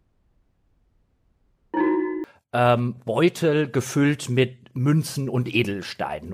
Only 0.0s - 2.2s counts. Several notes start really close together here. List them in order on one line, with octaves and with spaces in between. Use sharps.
E4 D#4 F#4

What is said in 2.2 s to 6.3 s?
ähm, Beutel gefüllt mit Münzen und Edelsteinen.